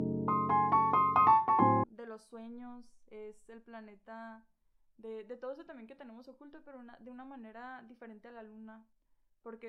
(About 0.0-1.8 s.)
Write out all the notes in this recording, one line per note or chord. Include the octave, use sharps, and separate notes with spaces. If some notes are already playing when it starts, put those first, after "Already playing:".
Already playing: F#2 C#3 F#3 A3 D#4
C6 D#6
G#5 C6
A5 C#6
C6 D#6
C6 D#6
A5 C#6
A5 C#6
A2 F#3 C4 G#5 C6